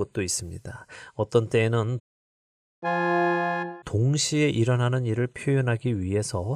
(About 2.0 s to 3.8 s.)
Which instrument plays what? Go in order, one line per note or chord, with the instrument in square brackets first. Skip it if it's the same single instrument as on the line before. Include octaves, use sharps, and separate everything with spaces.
[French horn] F3 [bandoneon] F4 G#5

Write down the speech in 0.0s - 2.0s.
곳도 있습니다. 어떤 때에는